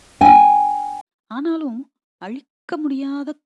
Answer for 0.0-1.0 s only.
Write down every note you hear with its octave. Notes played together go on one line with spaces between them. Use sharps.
G5 G#5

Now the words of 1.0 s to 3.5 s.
ஆனாலும் அழிக்க முடியாத